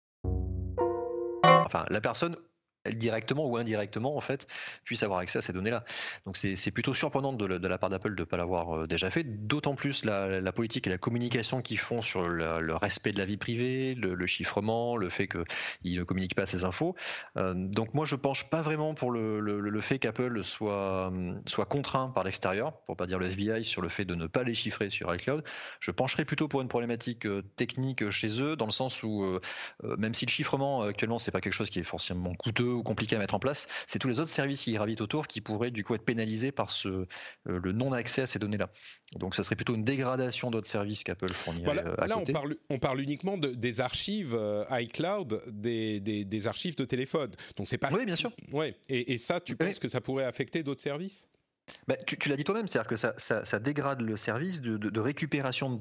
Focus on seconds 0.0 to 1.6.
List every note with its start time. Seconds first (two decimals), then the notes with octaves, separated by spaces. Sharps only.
0.24 C2 F#2
0.78 F4 A#4 B4
1.44 E3 C4 F#4 D5 C7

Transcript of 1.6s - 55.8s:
Enfin la personne directement ou indirectement en fait puisse avoir accès à ces données-là. Donc c'est plutôt surprenant de, la part d'Apple de ne pas l'avoir euh, déjà fait, d'autant plus la, politique et la communication qu'ils font sur le, respect de la vie privée, le, chiffrement, le fait qu'ils ne communiquent pas ces infos. Euh, donc moi je penche pas vraiment pour le, fait qu'Apple soit, contraint par l'extérieur, pour pas dire le FBI, sur le fait de ne pas les chiffrer sur iCloud. Je pencherais plutôt pour une problématique euh, technique chez eux, dans le sens où même si le chiffrement actuellement c'est pas quelque chose qui est forcément coûteux peu compliqué à mettre en place. C'est tous les autres services qui gravitent autour qui pourraient du coup être pénalisés par ce, le non-accès à ces données-là. Donc ça serait plutôt une dégradation d'autres services qu'Apple fournit. là, on parle, on parle uniquement de, des archives iCloud, des, des, archives de téléphone. Donc c'est pas. Oui, bien sûr. Ouais. Et, et ça, tu penses que ça pourrait affecter d'autres services? Bah, tu, l'as dit toi-même, c'est-à-dire que ça, ça, dégrade le service de, récupération de